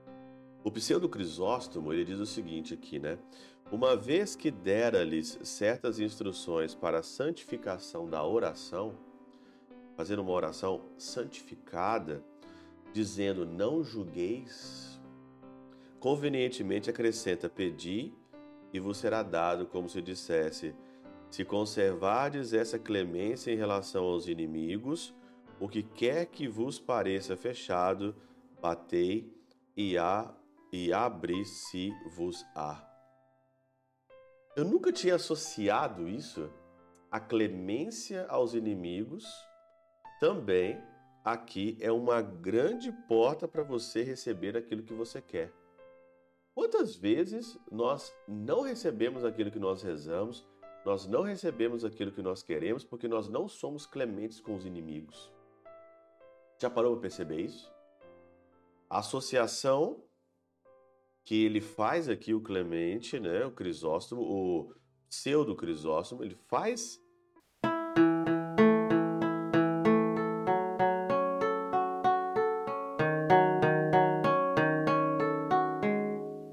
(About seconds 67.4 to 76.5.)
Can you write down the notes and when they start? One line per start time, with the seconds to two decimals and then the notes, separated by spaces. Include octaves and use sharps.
67.64 E4
67.96 E3
68.26 E3
68.58 A3
68.90 E3
69.22 E4
69.53 E3
69.85 A3
70.16 A4
70.47 F#3
70.79 F#3
71.10 C#4
71.41 A4
71.73 F#4
72.04 F#4
72.36 A4
72.67 C#4
72.99 D#3
73.30 F#3
73.62 D#3
73.93 F#3
74.24 C#4
74.57 D#3
74.87 C#4
75.20 A4
75.51 F#4
75.83 G#3